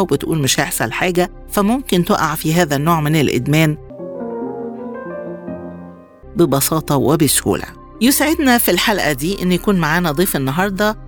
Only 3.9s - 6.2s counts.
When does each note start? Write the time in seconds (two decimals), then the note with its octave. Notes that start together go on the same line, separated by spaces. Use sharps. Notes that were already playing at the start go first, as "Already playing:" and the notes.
Already playing: C3 D5 D#5
3.98 F3 C#5
4.15 B4
4.20 A#3
4.30 A#4
4.41 C3 G#4
4.63 A#3
4.78 B4
4.84 A#3
4.94 C5
5.05 F3 D5
5.26 F3 D5
5.47 F2 D#5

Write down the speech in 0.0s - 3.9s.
وبتقول مش هيحصل حاجة. فممكن تقع في هذا النوع من الإدمان